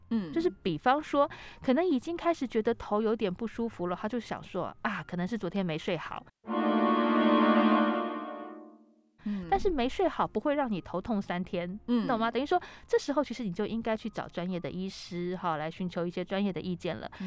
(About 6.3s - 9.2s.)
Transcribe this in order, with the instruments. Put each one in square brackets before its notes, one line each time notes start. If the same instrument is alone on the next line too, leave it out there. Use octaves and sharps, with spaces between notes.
[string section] A3 A#3 D4 D#4 F4 F#4